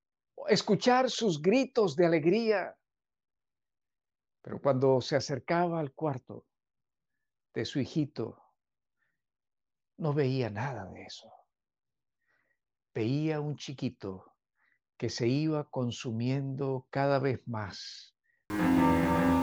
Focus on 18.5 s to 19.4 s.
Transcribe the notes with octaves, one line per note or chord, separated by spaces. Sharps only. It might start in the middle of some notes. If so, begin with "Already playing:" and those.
Already playing: G#2
F2
E2
E2
F2